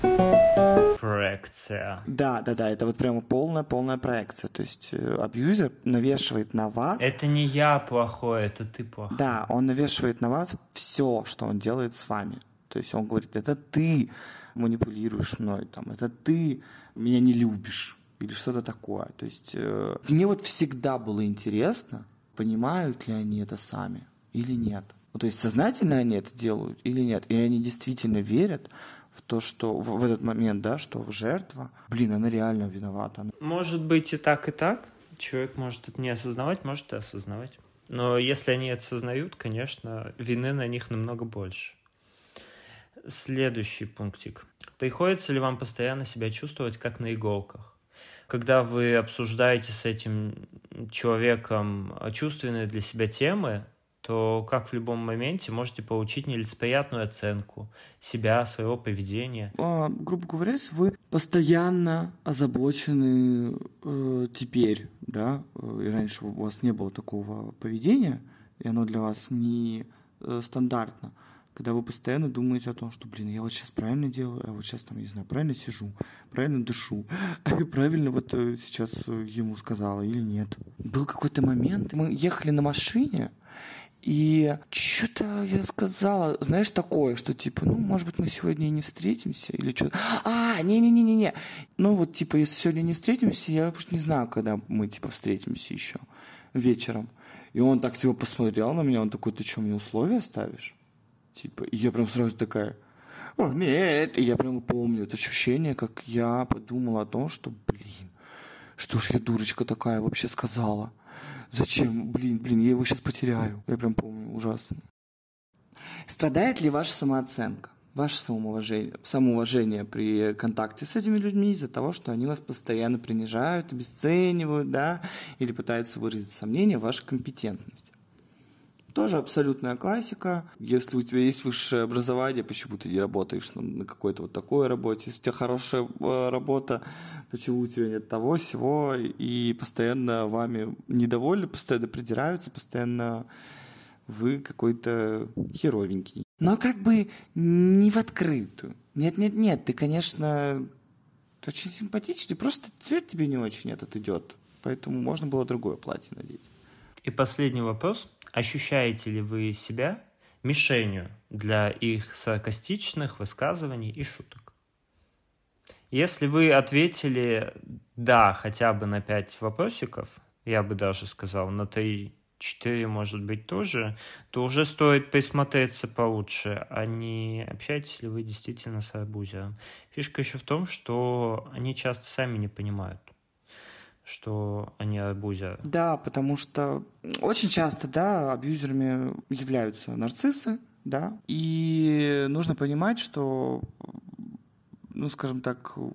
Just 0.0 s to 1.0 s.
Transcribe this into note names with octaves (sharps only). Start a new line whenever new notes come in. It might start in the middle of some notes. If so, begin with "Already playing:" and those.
F#4
F#3
E5
G3
G#4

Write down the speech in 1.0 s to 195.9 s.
Проекция. Да, да, да, это вот прямо полная-полная проекция. То есть э, абьюзер навешивает на вас... Это не я плохой, это ты плохой. Да, он навешивает на вас все, что он делает с вами. То есть он говорит, это ты манипулируешь мной, там, это ты меня не любишь или что-то такое. То есть э, мне вот всегда было интересно, понимают ли они это сами или нет. Ну, то есть сознательно они это делают или нет, или они действительно верят в то, что в, в этот момент, да, что жертва, блин, она реально виновата. Может быть и так, и так. Человек может это не осознавать, может и осознавать. Но если они это осознают, конечно, вины на них намного больше. Следующий пунктик. Приходится ли вам постоянно себя чувствовать как на иголках? Когда вы обсуждаете с этим человеком чувственные для себя темы, то, как в любом моменте, можете получить нелицеприятную оценку себя, своего поведения. А, грубо говоря, если вы постоянно озабочены э, теперь, да, и раньше у вас не было такого поведения, и оно для вас не э, стандартно, когда вы постоянно думаете о том, что, блин, я вот сейчас правильно делаю, а вот сейчас там, не знаю, правильно сижу, правильно дышу, и правильно вот э, сейчас э, ему сказала или нет. Был какой-то момент, мы ехали на машине, и что-то я сказала, знаешь, такое, что типа, ну, может быть, мы сегодня и не встретимся, или что А, не-не-не-не-не. Ну, вот, типа, если сегодня не встретимся, я уж не знаю, когда мы, типа, встретимся еще вечером. И он так, типа, посмотрел на меня, он такой, ты что, мне условия ставишь? Типа, я прям сразу такая, о, нет. И я прям помню это ощущение, как я подумала о том, что, блин, что ж я дурочка такая вообще сказала. Зачем? Блин, блин, я его сейчас потеряю. Я прям помню, ужасно. Страдает ли ваша самооценка? Ваше самоуважение, самоуважение при контакте с этими людьми из-за того, что они вас постоянно принижают, обесценивают, да, или пытаются выразить сомнения в вашей компетентности. Тоже абсолютная классика. Если у тебя есть высшее образование, почему ты не работаешь на, какой-то вот такой работе? Если у тебя хорошая э, работа, почему у тебя нет того, всего? И постоянно вами недовольны, постоянно придираются, постоянно вы какой-то херовенький. Но как бы не в открытую. Нет-нет-нет, ты, конечно, очень симпатичный, просто цвет тебе не очень этот идет. Поэтому можно было другое платье надеть. И последний вопрос. Ощущаете ли вы себя мишенью для их саркастичных высказываний и шуток? Если вы ответили «да» хотя бы на 5 вопросиков, я бы даже сказал на 3 4, может быть, тоже, то уже стоит присмотреться получше, а не общаетесь ли вы действительно с абузером. Фишка еще в том, что они часто сами не понимают что они абузят. Да, потому что очень часто, да, абьюзерами являются нарциссы, да, и нужно понимать, что, ну, скажем так,